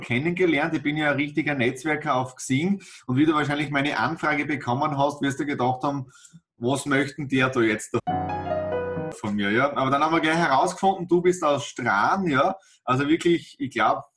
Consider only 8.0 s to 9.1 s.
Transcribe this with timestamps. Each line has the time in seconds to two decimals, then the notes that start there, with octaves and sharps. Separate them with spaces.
8.07 F#1 F#2 D#3 F#5
8.29 G#5
8.45 F5
8.50 D#5
8.72 B4
8.96 D#3